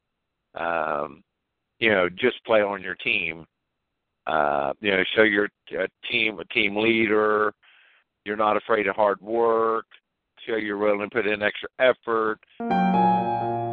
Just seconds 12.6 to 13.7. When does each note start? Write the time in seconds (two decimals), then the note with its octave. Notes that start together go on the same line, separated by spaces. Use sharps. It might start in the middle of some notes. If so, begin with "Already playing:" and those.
Already playing: A#3
12.70 F#3 G5
12.94 A#2 G#5
13.18 A#2
13.41 A#2